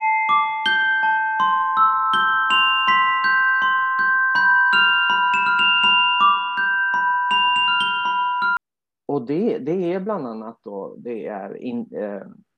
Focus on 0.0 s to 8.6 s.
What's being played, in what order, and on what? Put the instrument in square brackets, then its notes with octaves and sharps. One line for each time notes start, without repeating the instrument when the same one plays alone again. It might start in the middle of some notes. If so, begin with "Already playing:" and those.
Already playing: [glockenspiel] A5 C7
D6
G6 G7
A5
C6
E6
G6 G7
C6 F7
C6 B6
G6
C6
G6
B5 G6
F6 F7
B5
E7
F6
F7
B5 F7
D6
G6
B5
B5 F7
F7
F6
G7
B5
F6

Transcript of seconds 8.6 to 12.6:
Och det, det är bland annat då, det är in, eh,